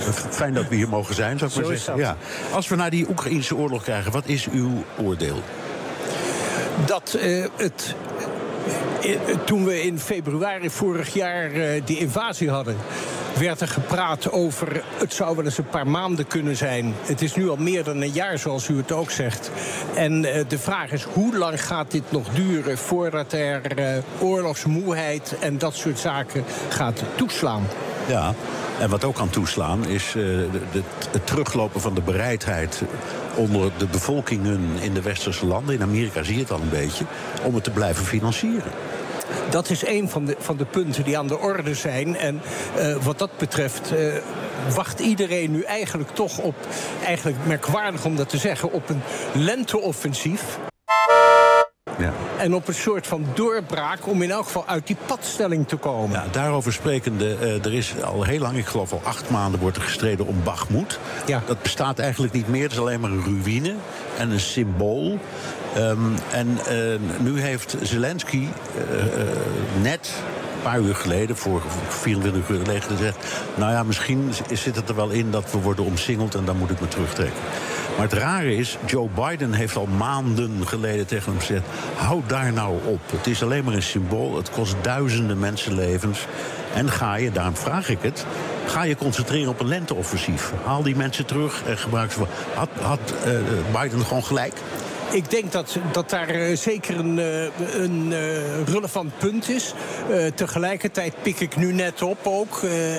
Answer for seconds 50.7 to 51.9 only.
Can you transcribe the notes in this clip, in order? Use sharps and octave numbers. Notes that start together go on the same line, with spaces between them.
E5 A5 C6
A#4 D5 E5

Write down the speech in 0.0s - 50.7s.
fijn dat we hier mogen zijn, zou ik Zo maar is zeggen. Ja. Als we naar die Oekraïnse oorlog krijgen, wat is uw oordeel? Dat uh, het toen we in februari vorig jaar die invasie hadden, werd er gepraat over het zou wel eens een paar maanden kunnen zijn. Het is nu al meer dan een jaar, zoals u het ook zegt. En uh, de vraag is, hoe lang gaat dit nog duren voordat er uh, oorlogsmoeheid en dat soort zaken gaat toeslaan? Ja, en wat ook kan toeslaan is de, de, het teruglopen van de bereidheid onder de bevolkingen in de westerse landen. In Amerika zie je het al een beetje, om het te blijven financieren. Dat is een van de, van de punten die aan de orde zijn. En uh, wat dat betreft uh, wacht iedereen nu eigenlijk toch op, eigenlijk merkwaardig om dat te zeggen, op een lenteoffensief.